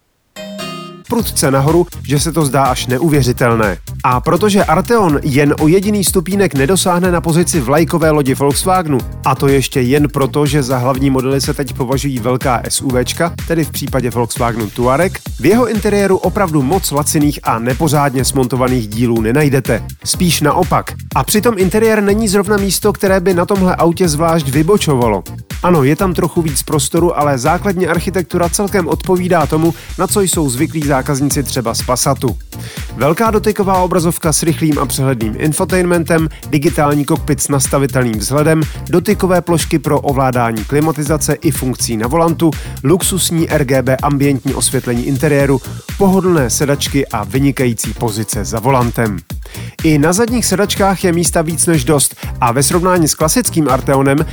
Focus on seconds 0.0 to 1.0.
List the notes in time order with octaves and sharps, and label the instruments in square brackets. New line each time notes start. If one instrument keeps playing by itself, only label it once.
[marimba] G3 D#5 [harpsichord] C5
[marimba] E3 C4 F#4 [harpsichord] F4 D#5 F5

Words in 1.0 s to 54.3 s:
prudce nahoru, že se to zdá až neuvěřitelné. A protože Arteon jen o jediný stupínek nedosáhne na pozici vlajkové lodi Volkswagenu, a to ještě jen proto, že za hlavní modely se teď považují velká SUVčka, tedy v případě Volkswagenu Touareg, v jeho interiéru opravdu moc laciných a nepořádně smontovaných dílů nenajdete. Spíš naopak. A přitom interiér není zrovna místo, které by na tomhle autě zvlášť vybočovalo. Ano, je tam trochu víc prostoru, ale základní architektura celkem odpovídá tomu, na co jsou zvyklí zákazníci třeba z Passatu. Velká dotyková obrazovka s rychlým a přehledným infotainmentem, digitální kokpit s nastavitelným vzhledem, dotykové plošky pro ovládání klimatizace i funkcí na volantu, luxusní RGB ambientní osvětlení interiéru, pohodlné sedačky a vynikající pozice za volantem. I na zadních sedačkách je místa víc než dost a ve srovnání s klasickým Arteonem